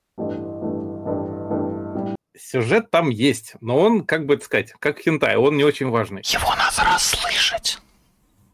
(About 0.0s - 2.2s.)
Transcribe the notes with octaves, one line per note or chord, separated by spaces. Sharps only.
A1 G2 E3 A3 G4
A1 G2 E3 A3 G4
A1 G2 E3 A3 G4
A1 G2 E3 A3 G4
A2 G3 E4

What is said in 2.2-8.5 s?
сюжет там есть, но он, как бы сказать, как хентай, он не очень важный. Его надо расслышать.